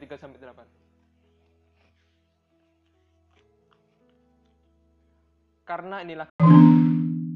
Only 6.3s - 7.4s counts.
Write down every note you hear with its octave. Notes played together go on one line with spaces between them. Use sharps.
D3 E3 B3 C#4 D4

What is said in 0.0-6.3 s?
3 sampai 8. Karena inilah